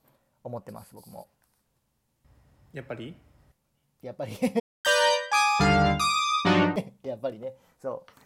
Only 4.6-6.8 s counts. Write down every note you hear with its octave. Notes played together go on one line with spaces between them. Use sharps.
B4 D5 A#5 G6
G#5 D6 D#6
G1 D#2 D3 G3 F5
D6 D#6
G2 F3 F#3 D4 D#4 F#4